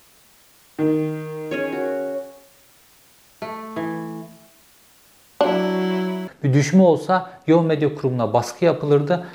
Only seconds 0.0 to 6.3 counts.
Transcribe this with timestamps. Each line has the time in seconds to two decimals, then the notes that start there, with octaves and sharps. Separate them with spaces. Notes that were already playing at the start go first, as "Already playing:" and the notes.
0.79 D#3
1.51 C#4 G#4 C#5
1.72 F#4
3.42 A3
3.76 E3
5.41 F#3 D4 E4